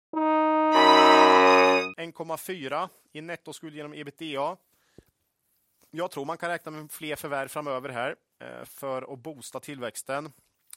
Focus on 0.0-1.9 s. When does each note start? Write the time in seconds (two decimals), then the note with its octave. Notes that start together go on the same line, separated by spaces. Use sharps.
0.15 D#4
0.75 F#2 B5 E6
1.40 C#4 D#6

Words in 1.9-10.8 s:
1,4 i nettoskuld genom ebitda. Jag tror man kan räkna med fler förvärv framöver här eh, för att boosta tillväxten.